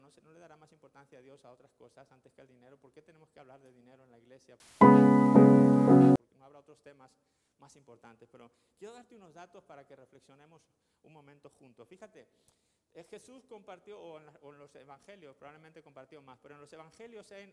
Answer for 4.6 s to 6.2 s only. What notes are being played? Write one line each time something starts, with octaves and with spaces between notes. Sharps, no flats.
C#3 G#3 B3 B5
C#3 G#3 B3
C#3 F#3 B3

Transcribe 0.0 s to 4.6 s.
¿No, ¿No le dará más importancia a Dios a otras cosas antes que al dinero? ¿Por qué tenemos que hablar de dinero en la iglesia?